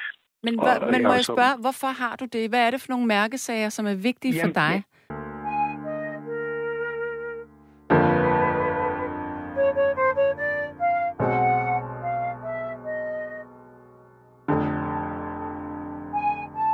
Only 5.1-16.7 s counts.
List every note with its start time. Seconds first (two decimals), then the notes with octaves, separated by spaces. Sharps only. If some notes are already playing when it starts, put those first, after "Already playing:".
Already playing: D2 D3 A#3
5.43 G#5
5.85 D#5
6.25 A#4
7.90 G1 F2 D3 F3 A#3 B4
9.55 C#5
9.75 C#5
9.96 C5
10.16 C#5
10.37 D5
10.78 F5
11.19 B1 B2 G#3 C4 F#5
12.01 F5
12.42 E5
12.84 D#5
14.48 F1 F2 D3
16.13 G#5
16.54 A5